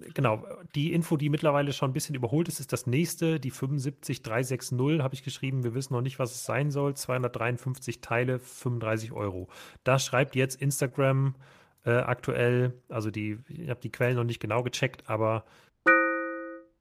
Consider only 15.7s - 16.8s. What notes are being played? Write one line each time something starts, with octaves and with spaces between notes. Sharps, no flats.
E4 C5 D#6 F#6 A#6 D7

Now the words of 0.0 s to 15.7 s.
genau, die Info, die mittlerweile schon ein bisschen überholt ist, ist das nächste, die 75360 habe ich geschrieben. Wir wissen noch nicht, was es sein soll. 253 Teile, 35 Euro. Da schreibt jetzt Instagram äh, aktuell, also die, ich habe die Quellen noch nicht genau gecheckt, aber